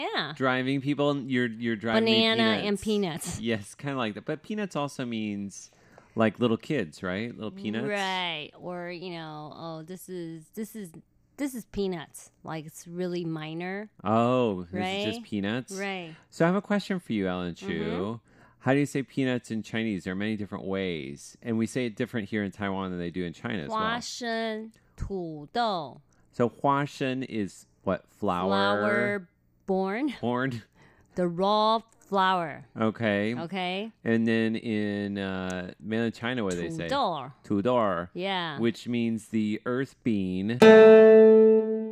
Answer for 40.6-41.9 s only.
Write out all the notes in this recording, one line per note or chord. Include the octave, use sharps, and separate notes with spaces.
A3